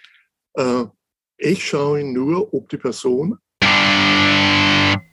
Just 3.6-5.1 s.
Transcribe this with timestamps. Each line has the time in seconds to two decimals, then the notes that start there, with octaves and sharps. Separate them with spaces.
3.62 G2 D3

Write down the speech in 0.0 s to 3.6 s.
Äh, Ich schaue nur, ob die Person